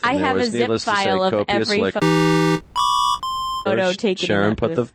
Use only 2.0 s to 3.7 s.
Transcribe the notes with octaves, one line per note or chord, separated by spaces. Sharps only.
E3 D#4 G4
B5 C#6 D6
C6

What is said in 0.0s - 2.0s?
I there have a was, zip needless say, file of copious every liquor.